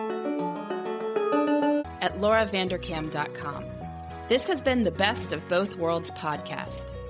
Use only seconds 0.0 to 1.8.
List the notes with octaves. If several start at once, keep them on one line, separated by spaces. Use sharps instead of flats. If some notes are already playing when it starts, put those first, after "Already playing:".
Already playing: A3
F#4
D4
F3
G#3
F#4
A3
A3
G#4
D4
D4
D4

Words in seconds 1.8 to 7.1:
at lauravanderkam.com. This has been the Best of Both Worlds podcast.